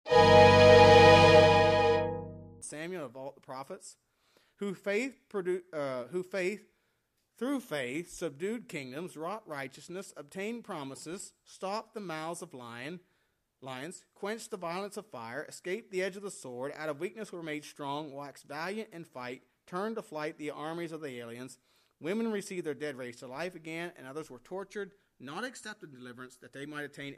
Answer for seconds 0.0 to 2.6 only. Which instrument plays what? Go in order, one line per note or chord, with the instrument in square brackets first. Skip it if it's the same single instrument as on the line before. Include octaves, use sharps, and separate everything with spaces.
[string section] G1 E3 A#4 B4 D#5 G#5